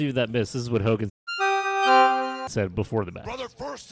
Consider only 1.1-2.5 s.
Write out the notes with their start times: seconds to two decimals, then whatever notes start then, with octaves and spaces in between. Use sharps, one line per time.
1.28 F6
1.40 G4 D#6
1.63 G4
1.82 G6
1.86 C4 F6
2.10 C4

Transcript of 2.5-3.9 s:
said before the match. Brother, first